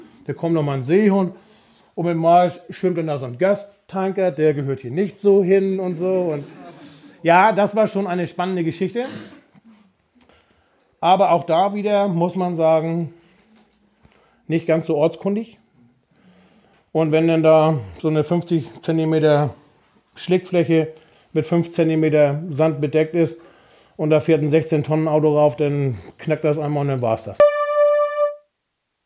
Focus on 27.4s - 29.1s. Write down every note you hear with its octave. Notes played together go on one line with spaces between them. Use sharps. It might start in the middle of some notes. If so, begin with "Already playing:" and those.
Already playing: D5